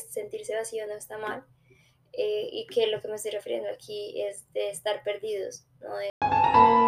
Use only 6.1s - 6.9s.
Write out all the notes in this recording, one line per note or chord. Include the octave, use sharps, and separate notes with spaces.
G#5
A5
A#5
A#3 A5 B5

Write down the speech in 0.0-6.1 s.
sentirse vacío no está mal eh, y que lo que me estoy refiriendo aquí es de estar perdidos, no de